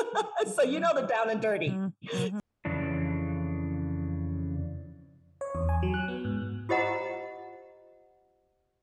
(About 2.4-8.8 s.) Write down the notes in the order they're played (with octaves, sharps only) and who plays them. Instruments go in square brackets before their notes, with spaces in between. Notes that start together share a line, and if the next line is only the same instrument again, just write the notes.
[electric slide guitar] F2 C#3 E3 D4
[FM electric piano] C#5
E2
G#5
F#3
F#6
B3
G#2
[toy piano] F4 G4 C5 D#5 F#5 A#5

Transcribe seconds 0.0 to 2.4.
so you know the down and dirty. Mm-hmm.